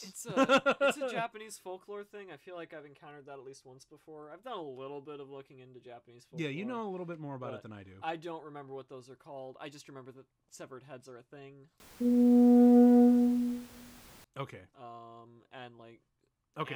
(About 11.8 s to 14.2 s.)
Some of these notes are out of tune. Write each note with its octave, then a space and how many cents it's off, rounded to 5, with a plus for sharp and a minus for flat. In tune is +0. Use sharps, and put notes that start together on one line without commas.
B3 -25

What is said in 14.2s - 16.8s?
okay, Um, and like okay.